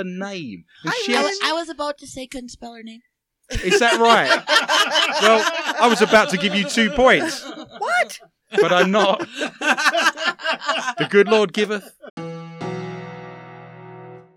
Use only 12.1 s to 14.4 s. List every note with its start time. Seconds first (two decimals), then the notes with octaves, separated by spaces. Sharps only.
12.17 E3
12.61 B1 E3 F#3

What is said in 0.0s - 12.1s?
name. And I she had- was, I was about to say couldn't spell her name. Is that right? well, I was about to give you two points, What? but I'm not. The good Lord giveth,